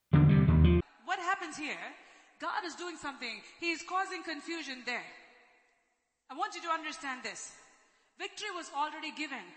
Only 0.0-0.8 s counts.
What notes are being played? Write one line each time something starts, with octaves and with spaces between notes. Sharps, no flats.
E2 D3 D4
C3 G3
D#2
F3